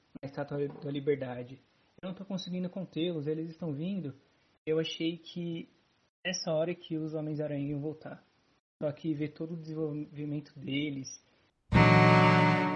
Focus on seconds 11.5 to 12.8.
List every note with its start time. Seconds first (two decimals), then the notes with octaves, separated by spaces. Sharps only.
11.72 A#2 D3 E3 F#3 D#4